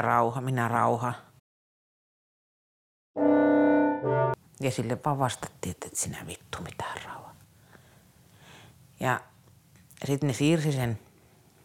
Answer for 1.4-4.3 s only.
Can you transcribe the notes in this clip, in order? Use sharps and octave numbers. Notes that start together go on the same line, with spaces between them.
G2 C3 G#3 D4
D2 C3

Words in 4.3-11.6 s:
Ja sille vaan vastattiin, että et sinä vittu mitään rauha. Ja sitten ne siirsi sen,